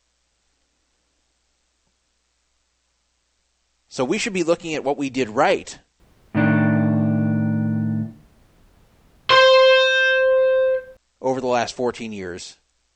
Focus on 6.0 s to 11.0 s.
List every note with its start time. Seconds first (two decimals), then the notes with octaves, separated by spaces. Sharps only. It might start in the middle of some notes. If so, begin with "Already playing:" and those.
6.35 A2 D#3 D4
9.30 C5 C6